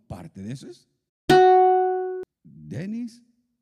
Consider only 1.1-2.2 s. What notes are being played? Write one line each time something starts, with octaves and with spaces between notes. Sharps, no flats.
F#4